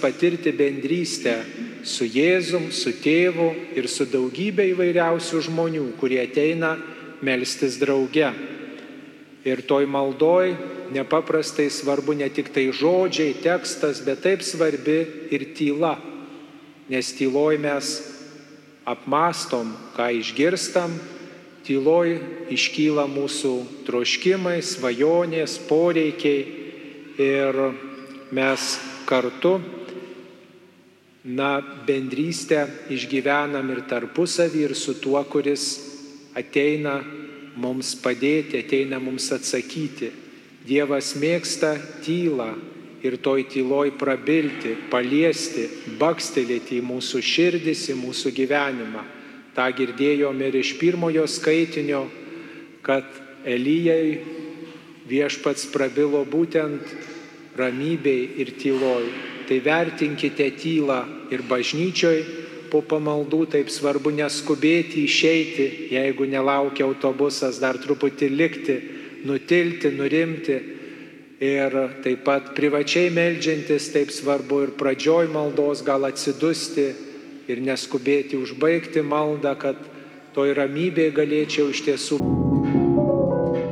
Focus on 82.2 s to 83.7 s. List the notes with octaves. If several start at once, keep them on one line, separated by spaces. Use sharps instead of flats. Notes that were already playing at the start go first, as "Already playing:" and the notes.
Already playing: F1 E2 F#3
C#3
C#3
C#2
C#2 D5
C#5
F3 C5
B4
C3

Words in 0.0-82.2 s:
patirti bendrystę su Jėzum, su tėvu ir su daugybė įvairiausių žmonių, kurie ateina melstis drauge. Ir toj maldoj nepaprastai svarbu ne tik tai žodžiai, tekstas, bet taip svarbi ir tyla nes tyloj mes apmastom, ką išgirstam, tyloj iškyla mūsų troškimai, svajonės, poreikiai ir mes kartu, na, bendrystę išgyvenam ir tarpusavį, ir su tuo, kuris ateina mums padėti, ateina mums atsakyti. Dievas mėgsta tylą, ir toj tyloj prabilti, paliesti, bakstelėti į mūsų širdis, į mūsų gyvenimą. Ta girdėjome ir iš pirmojo skaitinio, kad Elyjai viešpats prabilo būtent ramybei ir tyloj. Tai vertinkite tylą ir bažnyčioj po pamaldų taip svarbu neskubėti išeiti, jeigu nelaukia autobusas, dar truputį likti, nutilti, nurimti Ir taip pat privačiai melžiantis taip svarbu ir pradžioj maldos gal atsidusti ir neskubėti užbaigti maldą, kad toj ramybėje galėčiau iš tiesų